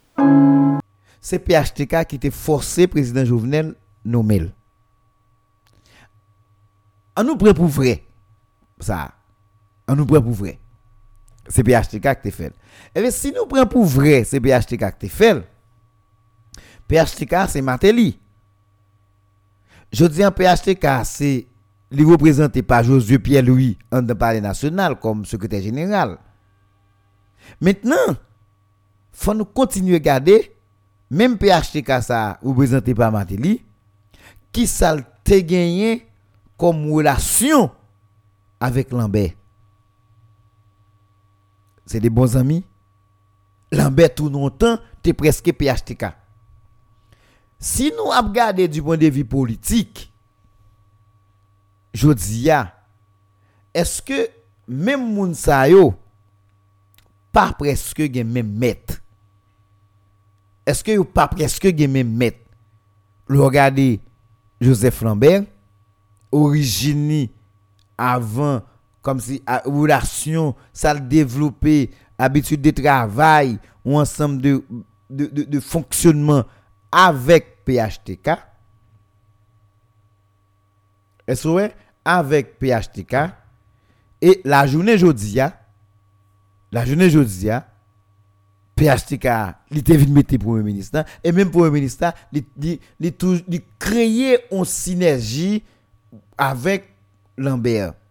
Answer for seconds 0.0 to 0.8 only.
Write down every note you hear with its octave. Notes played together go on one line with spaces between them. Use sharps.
D3 C#4 E4 C5 G#5